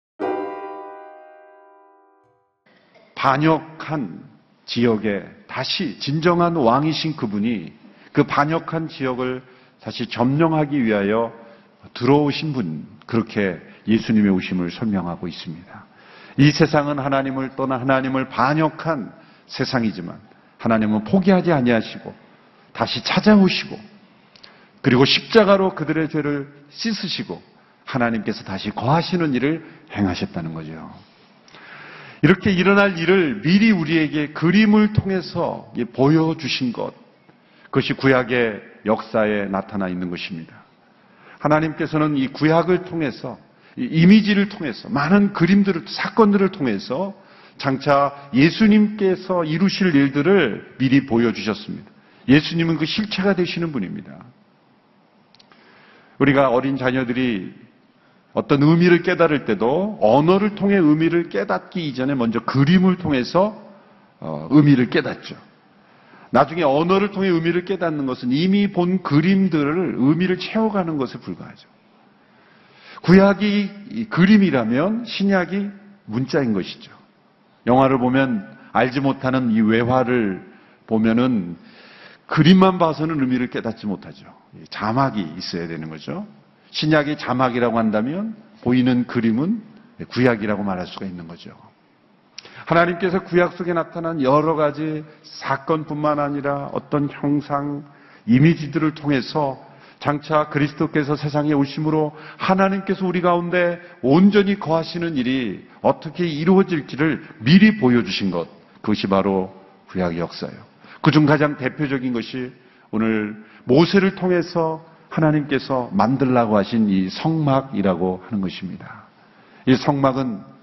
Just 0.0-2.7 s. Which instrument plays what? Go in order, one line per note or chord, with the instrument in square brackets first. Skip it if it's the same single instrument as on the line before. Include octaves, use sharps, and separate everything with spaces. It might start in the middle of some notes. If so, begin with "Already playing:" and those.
[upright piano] D#4 F#4 G4 B4 F5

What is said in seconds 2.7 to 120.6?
반역한 지역에 다시 진정한 왕이신 그분이 그 반역한 지역을 다시 점령하기 위하여 들어오신 분, 그렇게 예수님의 오심을 설명하고 있습니다. 이 세상은 하나님을 떠나 하나님을 반역한 세상이지만 하나님은 포기하지 아니하시고 다시 찾아오시고 그리고 십자가로 그들의 죄를 씻으시고 하나님께서 다시 거하시는 일을 행하셨다는 거죠. 이렇게 일어날 일을 미리 우리에게 그림을 통해서 보여주신 것, 그것이 구약의 역사에 나타나 있는 것입니다. 하나님께서는 이 구약을 통해서, 이 이미지를 통해서, 많은 그림들을, 사건들을 통해서 장차 예수님께서 이루실 일들을 미리 보여주셨습니다. 예수님은 그 실체가 되시는 분입니다. 우리가 어린 자녀들이 어떤 의미를 깨달을 때도 언어를 통해 의미를 깨닫기 이전에 먼저 그림을 통해서 어, 의미를 깨닫죠. 나중에 언어를 통해 의미를 깨닫는 것은 이미 본 그림들을 의미를 채워가는 것에 불과하죠. 구약이 그림이라면 신약이 문자인 것이죠. 영화를 보면 알지 못하는 이 외화를 보면은 그림만 봐서는 의미를 깨닫지 못하죠. 자막이 있어야 되는 거죠. 신약이 자막이라고 한다면 보이는 그림은 구약이라고 말할 수가 있는 거죠. 하나님께서 구약 속에 나타난 여러 가지 사건뿐만 아니라 어떤 형상, 이미지들을 통해서 장차 그리스도께서 세상에 오심으로 하나님께서 우리 가운데 온전히 거하시는 일이 어떻게 이루어질지를 미리 보여주신 것. 그것이 바로 구약의 역사예요. 그중 가장 대표적인 것이 오늘 모세를 통해서 하나님께서 만들라고 하신 이 성막이라고 하는 것입니다. 이 성막은